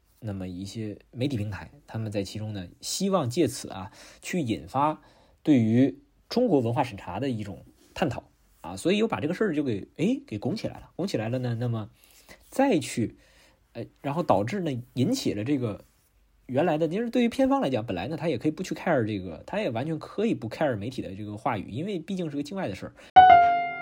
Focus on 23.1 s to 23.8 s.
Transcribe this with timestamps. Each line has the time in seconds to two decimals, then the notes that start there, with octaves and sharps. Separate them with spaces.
23.16 F#5
23.30 F5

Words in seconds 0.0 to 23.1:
那么一些媒体平台，他们在其中呢，希望借此啊去引发对于中国文化审查的一种探讨啊，所以又把这个事儿就给哎给拱起来了，拱起来了呢，那么再去呃，然后导致呢引起了这个。原来的，其实对于片方来讲，本来呢，他也可以不去 care 这个，他也完全可以不 care 媒体的这个话语，因为毕竟是个境外的事儿。